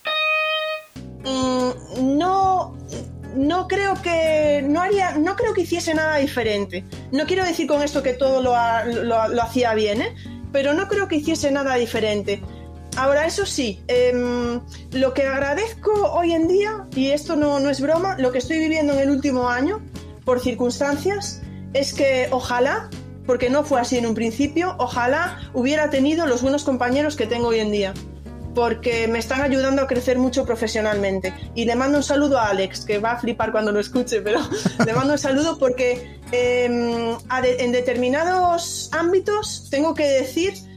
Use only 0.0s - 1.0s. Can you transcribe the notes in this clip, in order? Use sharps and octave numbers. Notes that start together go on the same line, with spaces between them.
D#5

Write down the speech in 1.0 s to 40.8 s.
Mm, no, no creo que no haría, no creo que hiciese nada diferente. No quiero decir con esto que todo lo, lo, hacía bien, ¿eh? pero no creo que hiciese nada diferente. Ahora, eso sí, em, lo que agradezco hoy en día, y esto no, no es broma, lo que estoy viviendo en el último año, por circunstancias, es que ojalá, porque no fue así en un principio, ojalá hubiera tenido los buenos compañeros que tengo hoy en día porque me están ayudando a crecer mucho profesionalmente. Y le mando un saludo a Alex, que va a flipar cuando lo escuche, pero le mando un saludo porque em, en determinados ámbitos tengo que decir